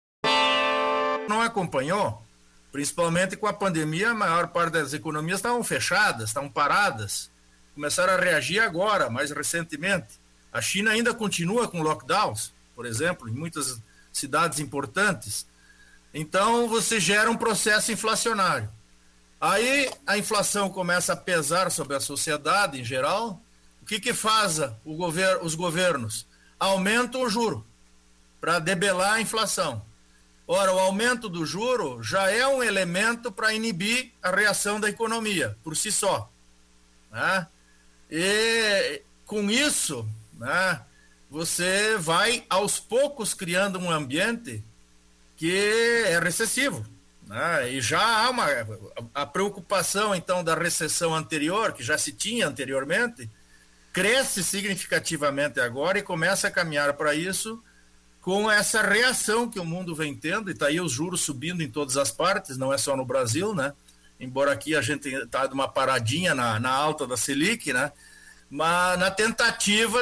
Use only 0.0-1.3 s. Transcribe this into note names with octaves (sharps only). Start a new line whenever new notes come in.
A3 C4 D5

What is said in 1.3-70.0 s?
não acompanhou, principalmente com a pandemia, a maior parte das economias estavam fechadas, estavam paradas, começaram a reagir agora, mais recentemente. A China ainda continua com lockdowns, por exemplo, em muitas cidades importantes. Então você gera um processo inflacionário. Aí a inflação começa a pesar sobre a sociedade em geral. O que que faz gover os governos? Aumentam o juro para debelar a inflação. Ora, o aumento do juro já é um elemento para inibir a reação da economia por si só. Né? E com isso, né, você vai aos poucos criando um ambiente que é recessivo. Né? E já há uma a preocupação então da recessão anterior, que já se tinha anteriormente, cresce significativamente agora e começa a caminhar para isso com essa reação que o mundo vem tendo, e está aí os juros subindo em todas as partes, não é só no Brasil, né? Embora aqui a gente está de uma paradinha na, na alta da Selic, né? mas na tentativa